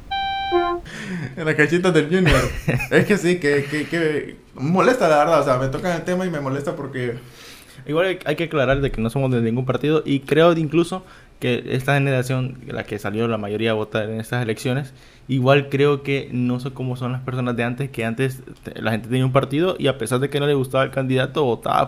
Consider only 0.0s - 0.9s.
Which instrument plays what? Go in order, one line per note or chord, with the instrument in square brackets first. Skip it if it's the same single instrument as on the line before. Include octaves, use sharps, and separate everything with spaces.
[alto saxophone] G5
[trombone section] F4